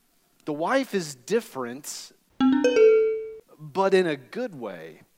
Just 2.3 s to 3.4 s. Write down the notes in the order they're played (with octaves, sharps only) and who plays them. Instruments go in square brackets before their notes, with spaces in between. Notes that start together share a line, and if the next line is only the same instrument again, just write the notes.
[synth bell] C4
D4
B4
A4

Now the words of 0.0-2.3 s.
The wife is different,